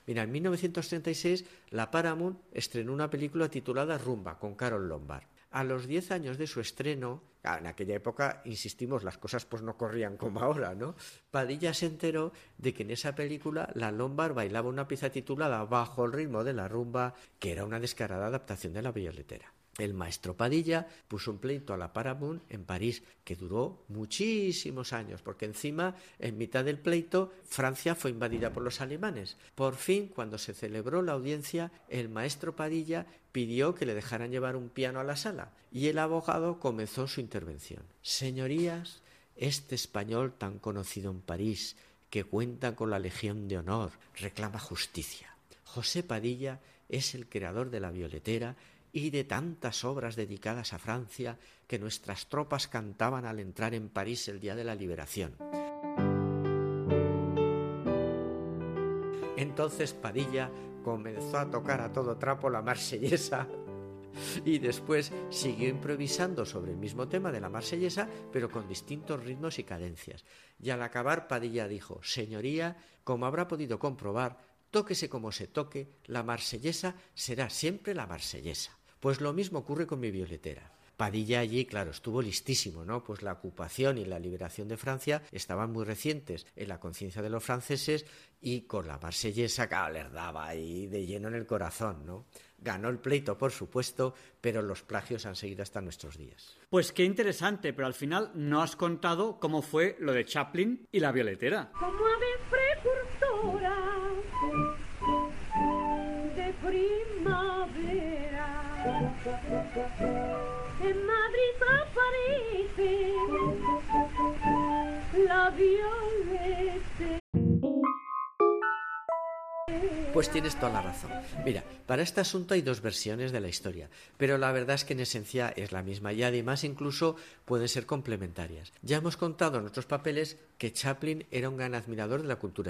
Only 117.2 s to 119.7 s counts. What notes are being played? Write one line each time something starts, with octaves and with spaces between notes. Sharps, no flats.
F2 A2 E3 F#3 A#3
C4 C#4 D#4
C6 C#6 D#6
F4 G#4 D6
A5 E6 F#6
E5 B5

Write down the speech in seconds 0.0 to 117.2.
Mira, en 1936 la Paramount estrenó una película titulada Rumba con Carol Lombard. A los 10 años de su estreno, en aquella época, insistimos, las cosas pues no corrían como ahora, ¿no? Padilla se enteró de que en esa película la Lombard bailaba una pieza titulada Bajo el ritmo de la rumba, que era una descarada adaptación de la violetera. El maestro Padilla puso un pleito a la Paramount en París que duró muchísimos años, porque encima, en mitad del pleito, Francia fue invadida por los alemanes. Por fin, cuando se celebró la audiencia, el maestro Padilla pidió que le dejaran llevar un piano a la sala y el abogado comenzó su intervención. Señorías, este español tan conocido en París, que cuenta con la Legión de Honor, reclama justicia. José Padilla es el creador de la violetera y de tantas obras dedicadas a Francia que nuestras tropas cantaban al entrar en París el día de la liberación. Entonces Padilla comenzó a tocar a todo trapo la marsellesa y después siguió improvisando sobre el mismo tema de la marsellesa, pero con distintos ritmos y cadencias. Y al acabar Padilla dijo, Señoría, como habrá podido comprobar, tóquese como se toque, la marsellesa será siempre la marsellesa. Pues lo mismo ocurre con mi violetera. Padilla allí, claro, estuvo listísimo, ¿no? Pues la ocupación y la liberación de Francia estaban muy recientes en la conciencia de los franceses y con la marsellesa, claro, les daba ahí de lleno en el corazón, ¿no? Ganó el pleito, por supuesto, pero los plagios han seguido hasta nuestros días. Pues qué interesante, pero al final no has contado cómo fue lo de Chaplin y la violetera. Como precursora de primavera. En Madrid la violeta.